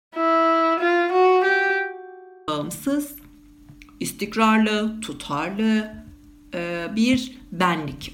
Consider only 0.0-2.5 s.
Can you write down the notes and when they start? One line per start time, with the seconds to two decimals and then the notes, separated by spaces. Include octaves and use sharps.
0.15 E4
0.79 F4
1.11 F#4
1.44 G4